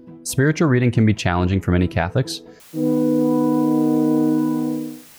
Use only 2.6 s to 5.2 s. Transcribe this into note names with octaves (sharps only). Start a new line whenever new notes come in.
D#3 B3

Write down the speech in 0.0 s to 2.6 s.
Spiritual reading can be challenging for many Catholics,